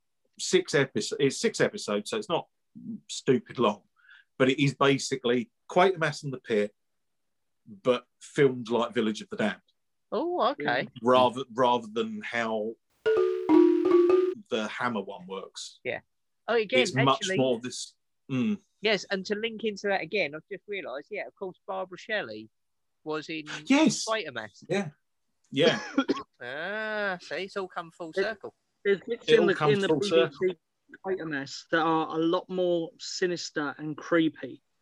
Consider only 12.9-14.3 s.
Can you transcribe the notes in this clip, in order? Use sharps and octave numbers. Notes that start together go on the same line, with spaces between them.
A4
F#4
D#4
F4
F#4
F4
F#4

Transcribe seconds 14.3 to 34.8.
the Hammer one works. Yeah. Oh, again, it's much more this. Mm, yes. And to link into that again, I've just realised, yeah, of course, Barbara Shelley was in Yes. Quatermass. Yeah. Yeah. ah, see, it's all come full circle. There's bits It in the, comes in the full circle. BBC Quatermass that are a lot more sinister and creepy.